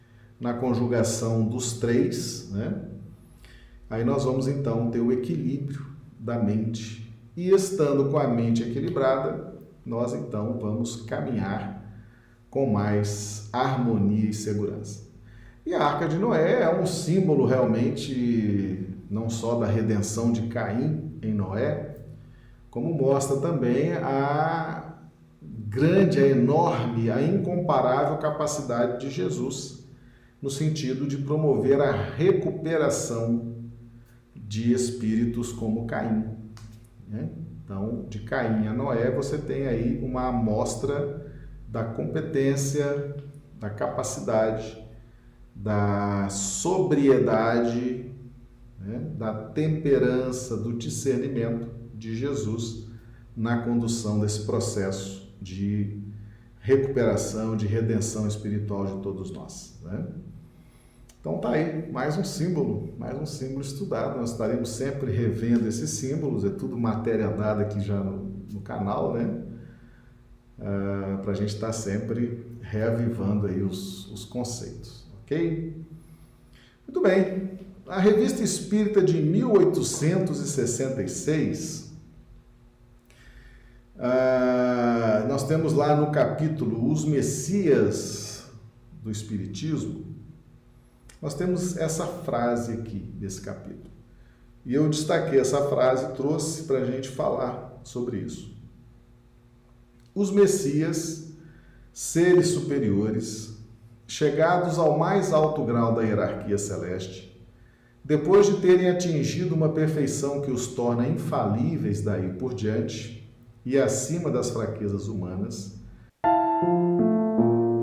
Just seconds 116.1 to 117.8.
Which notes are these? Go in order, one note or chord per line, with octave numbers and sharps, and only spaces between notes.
E4 F5 A5
F3
A3
A#2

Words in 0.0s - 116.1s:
na conjugação dos três, né? Aí nós vamos então ter o equilíbrio da mente e estando com a mente equilibrada, nós então vamos caminhar com mais harmonia e segurança. E a Arca de Noé é um símbolo realmente não só da redenção de Caim em Noé, como mostra também a grande, a enorme, a incomparável capacidade de Jesus no sentido de promover a recuperação de espíritos como Caim. Né? Então, de Caim a Noé, você tem aí uma amostra da competência, da capacidade, da sobriedade, né? da temperança, do discernimento de Jesus na condução desse processo de recuperação, de redenção espiritual de todos nós. Né? Então tá aí, mais um símbolo, mais um símbolo estudado. Nós estaremos sempre revendo esses símbolos, é tudo matéria dada aqui já no, no canal, né? Uh, ah, Para a gente estar tá sempre reavivando aí os, os conceitos, ok? Muito bem. A Revista Espírita de 1866, uh, ah, nós temos lá no capítulo Os Messias do Espiritismo, nós temos essa frase aqui nesse capítulo. E eu destaquei essa frase, trouxe para a gente falar sobre isso. Os Messias, seres superiores, chegados ao mais alto grau da hierarquia celeste, depois de terem atingido uma perfeição que os torna infalíveis daí por diante e acima das fraquezas humanas,